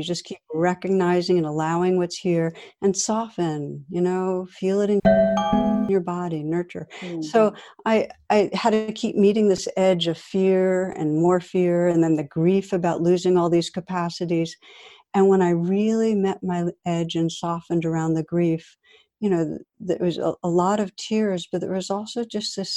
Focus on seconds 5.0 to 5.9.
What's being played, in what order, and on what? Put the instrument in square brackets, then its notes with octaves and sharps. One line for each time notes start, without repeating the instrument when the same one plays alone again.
[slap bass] G3 [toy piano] C#5 E5 F#5
[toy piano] G#5 D6
[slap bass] G#3 B3